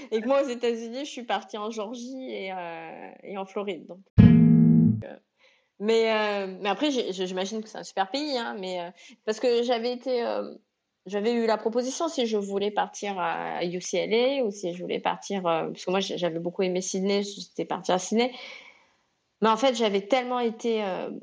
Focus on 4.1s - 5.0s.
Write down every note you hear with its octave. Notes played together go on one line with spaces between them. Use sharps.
A2 E3 G#3 A#3